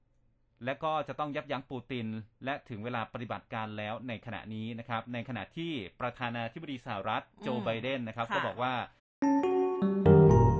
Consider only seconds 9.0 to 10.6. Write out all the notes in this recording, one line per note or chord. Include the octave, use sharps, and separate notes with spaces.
C#4 A5
F#4
G3
F#2 D#3 G4 A#4
G#1 A#2 A#5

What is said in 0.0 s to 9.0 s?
และก็จะต้องยับยั้งปูตินและถึงเวลาปฏิบัติการแล้วในขณะนี้นะครับ ในขณะที่ประธานาธิบดีสหรัฐโจอืมไบเดนนะครับค่ะก็บอกว่า